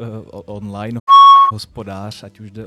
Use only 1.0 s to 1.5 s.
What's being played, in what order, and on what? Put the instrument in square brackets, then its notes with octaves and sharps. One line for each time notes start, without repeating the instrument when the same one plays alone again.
[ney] C#6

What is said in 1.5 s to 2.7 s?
hospodář, ať už jde